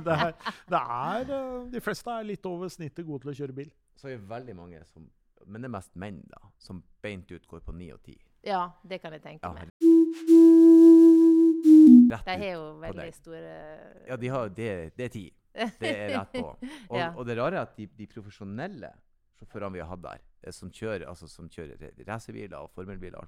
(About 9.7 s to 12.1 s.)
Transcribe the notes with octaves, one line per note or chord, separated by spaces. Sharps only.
E4
E4
D#4
B3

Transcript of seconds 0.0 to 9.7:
Det er, det er, eh, de fleste er litt over snittet gode til å kjøre bil. Så er det veldig mange som Men det er mest menn, da. Som beint ut går på 9 og 10. Ja, det kan jeg tenke meg.